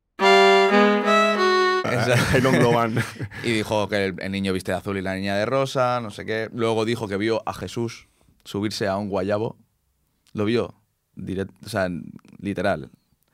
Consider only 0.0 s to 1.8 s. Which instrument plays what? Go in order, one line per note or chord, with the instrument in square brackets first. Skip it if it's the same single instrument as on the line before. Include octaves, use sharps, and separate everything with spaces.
[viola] G3 F5
G#3 B3
G#3 E5
F#4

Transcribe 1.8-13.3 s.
Exacto. Ahí lo engloban. Y dijo que el, el niño viste de azul y la niña de rosa, no sé qué. Luego dijo que vio a Jesús subirse a un guayabo. Lo vio, direct- o sea, literal.